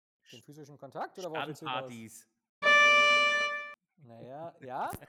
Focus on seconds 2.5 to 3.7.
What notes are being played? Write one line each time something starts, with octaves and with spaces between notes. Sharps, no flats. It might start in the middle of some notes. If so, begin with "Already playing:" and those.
D5